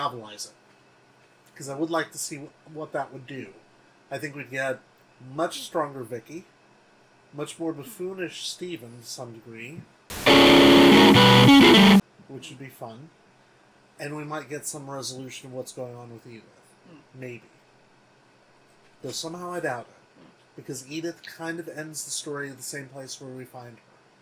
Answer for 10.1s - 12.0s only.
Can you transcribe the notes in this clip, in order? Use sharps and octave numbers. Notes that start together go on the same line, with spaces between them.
C#4 F4 G#4 A4 C#5 D5
G#3 A3 C#4 E4 F#4 A#4
B2 G3 B4
C#4
B3 E4 F4 G#4 B4
G3 A3